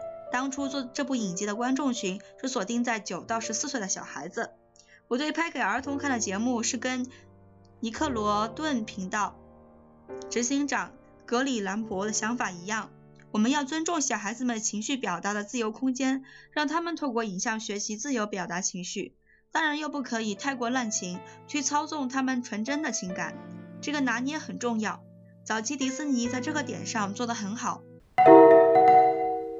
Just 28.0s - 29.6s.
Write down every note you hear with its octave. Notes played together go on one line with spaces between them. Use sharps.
F#5
E4 G4 A#4 E5
E5
F#5
F#5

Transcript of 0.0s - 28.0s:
当初做这部影集的观众群是锁定在九到十四岁的小孩子。我对拍给儿童看的节目是跟尼克罗顿频道执行长格里兰博的想法一样，我们要尊重小孩子们情绪表达的自由空间，让他们透过影像学习自由表达情绪。当然又不可以太过滥情，去操纵他们纯真的情感，这个拿捏很重要。早期迪士尼在这个点上做得很好，